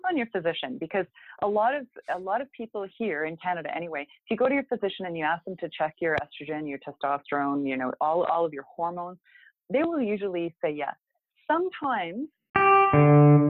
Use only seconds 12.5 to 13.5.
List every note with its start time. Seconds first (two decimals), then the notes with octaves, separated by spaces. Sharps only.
12.56 G4
12.93 D3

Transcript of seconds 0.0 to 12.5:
on your physician because a lot of a lot of people here in Canada, anyway, if you go to your physician and you ask them to check your estrogen, your testosterone, you know, all all of your hormones, they will usually say yes. Sometimes,